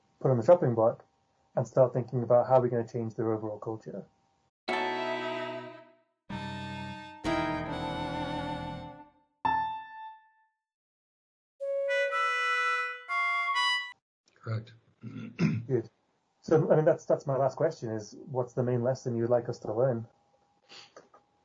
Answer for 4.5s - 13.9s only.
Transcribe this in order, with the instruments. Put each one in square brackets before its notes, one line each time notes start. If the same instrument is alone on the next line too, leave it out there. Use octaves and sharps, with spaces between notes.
[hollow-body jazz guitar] B2 F#4 [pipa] C#4 A4 [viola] D#4 E4 [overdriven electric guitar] E5
[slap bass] F#2 C3 G3 [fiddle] D#4 A5
[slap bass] E1 D#2 [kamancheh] D#4 [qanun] E4 G#4 A#4 [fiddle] G5
[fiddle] C4 F#5 [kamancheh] D4
[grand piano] A5
[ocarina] C#5
[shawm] B4
[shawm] B4 [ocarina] E6
[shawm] F5 [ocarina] C#6
[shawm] B5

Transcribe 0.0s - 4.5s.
put on the chopping block and start thinking about how we're going to change their overall culture.